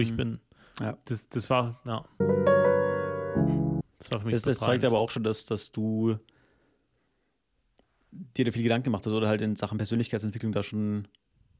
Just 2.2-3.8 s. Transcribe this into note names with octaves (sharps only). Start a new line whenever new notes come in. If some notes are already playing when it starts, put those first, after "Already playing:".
Already playing: G2 D3 F#3 A#4
B4
C#5
B4
C#2 C#3 E3